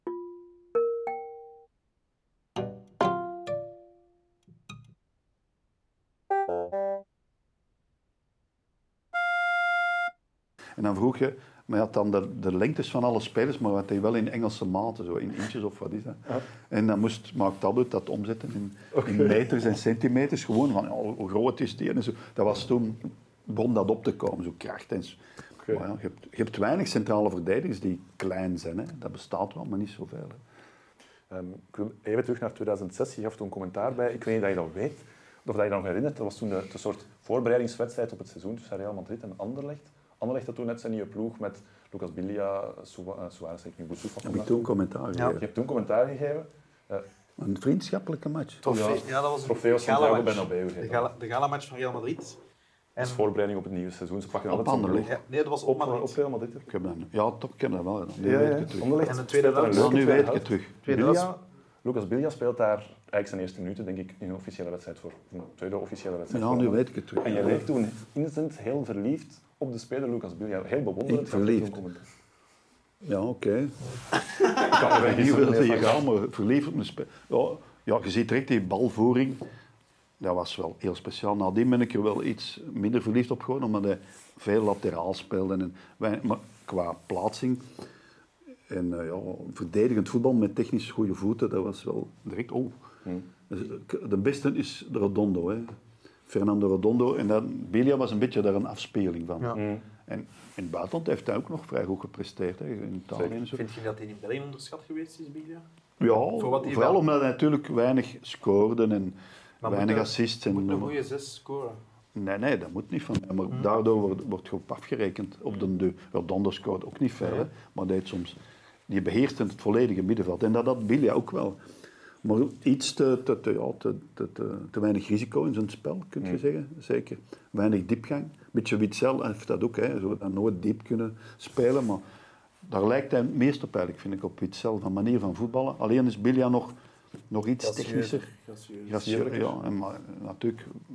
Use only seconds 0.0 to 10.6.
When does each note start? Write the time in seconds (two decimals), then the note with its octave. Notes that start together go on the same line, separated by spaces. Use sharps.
0.07 F4
0.75 A#4
1.07 G5
2.56 G2 B2
3.01 C3 F#3 F4 G4
3.47 D5
4.70 D#6
6.30 G4
6.48 F2
6.72 G3
9.14 F5